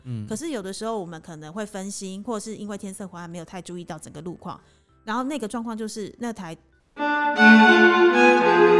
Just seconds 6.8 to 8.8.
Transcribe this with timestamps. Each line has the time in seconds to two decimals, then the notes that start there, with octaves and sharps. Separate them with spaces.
6.98 D4
7.37 A3 F#5
7.68 F4
8.13 B3 G#5
8.42 F3 G#4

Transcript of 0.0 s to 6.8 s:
嗯。可是有的时候我们可能会分心，或者是因为天色昏暗没有太注意到整个路况，然后那个状况就是那台